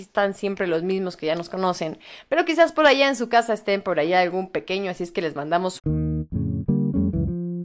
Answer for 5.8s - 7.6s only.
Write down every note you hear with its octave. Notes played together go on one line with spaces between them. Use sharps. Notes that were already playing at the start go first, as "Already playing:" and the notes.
D#2 D#3
F2 A2 C#3
D3 G3 A#3
F2 G3 A3 C#4
C#2 F#2 E3
F3